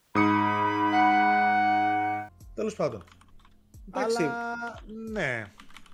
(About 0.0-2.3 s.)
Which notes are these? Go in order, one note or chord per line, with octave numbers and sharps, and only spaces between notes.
G#2 B5 D#6 C#7
F#5